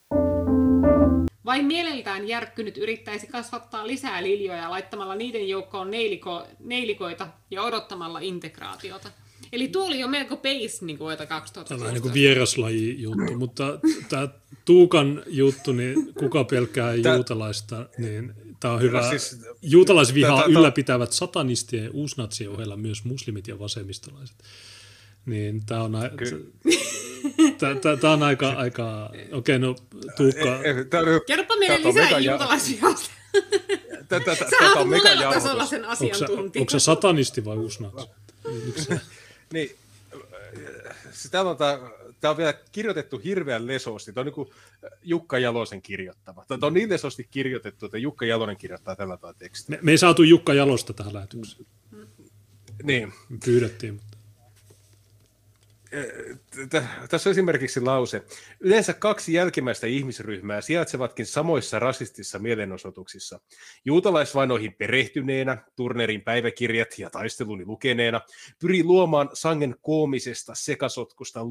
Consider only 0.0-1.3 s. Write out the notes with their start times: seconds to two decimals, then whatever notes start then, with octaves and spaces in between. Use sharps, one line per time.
0.11 F2 D4
0.29 F2
0.47 D3 C4
0.66 F2
0.83 E2 D4
0.96 D4
1.01 E2 C4